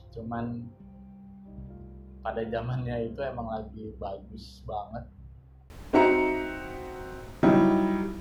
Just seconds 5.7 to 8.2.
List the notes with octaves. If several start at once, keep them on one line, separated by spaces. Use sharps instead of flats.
C4 D#4 F#4 E5 A#5 C#7
F#3 G3 D#4 E4